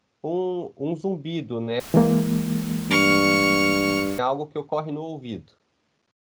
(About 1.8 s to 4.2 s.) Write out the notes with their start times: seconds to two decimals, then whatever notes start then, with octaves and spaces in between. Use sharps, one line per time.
1.94 E3 G#3 A#3
2.90 G2 C#6 F6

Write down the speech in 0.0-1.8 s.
um, um zumbido, né?